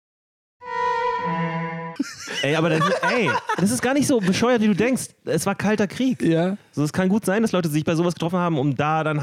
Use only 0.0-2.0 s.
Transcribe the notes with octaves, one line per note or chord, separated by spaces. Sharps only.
A#4 B4
E3